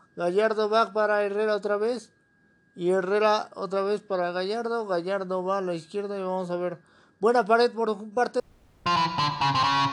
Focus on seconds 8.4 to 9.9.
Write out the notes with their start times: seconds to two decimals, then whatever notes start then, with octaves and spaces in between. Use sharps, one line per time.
8.86 F3
8.97 E3
9.19 D3
9.41 C#3
9.55 C3
9.64 C#3